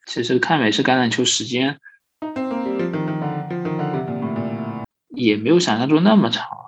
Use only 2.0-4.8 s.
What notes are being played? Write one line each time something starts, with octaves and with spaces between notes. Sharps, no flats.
D#4
C4
A#3
G3
F3
D#3
D#3
D3
F3
D#3
D3
C3
A#2
A2
A#2